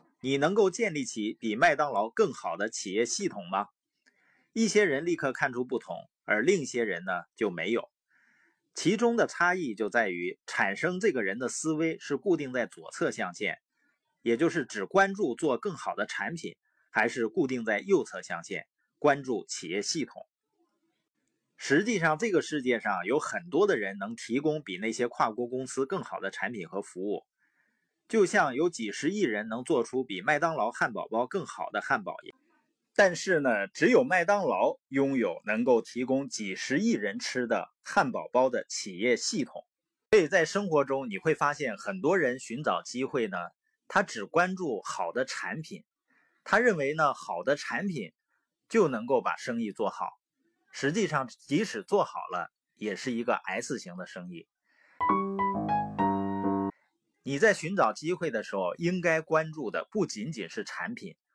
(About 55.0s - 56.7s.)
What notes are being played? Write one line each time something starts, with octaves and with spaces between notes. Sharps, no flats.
B5
G3 C#6
B5
G#1
G#5
G2 A#5
G2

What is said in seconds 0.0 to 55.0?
：“你能够建立起比麦当劳更好的企业系统吗？”一些人立刻看出不同。而另一些人呢就没有，其中的差异就在于产生这个人的思维是固定在左侧象限，也就是只关注做更好的产品，还是固定在右侧象限，关注企业系统。实际上，这个世界上有很多的人能提供比那些跨国公司更好的产品和服务，就像有几十亿人能做出比麦当劳汉堡包更好的汉堡一样。但是呢，只有麦当劳拥有能够提供几十亿人吃的汉堡包的企业系统。所以在生活中，你会发现很多人寻找机会呢，他只关注好的产品，他认为呢，好的产品就能够把生意做好。实际上，即使做好了，也是一个 S 型的生意。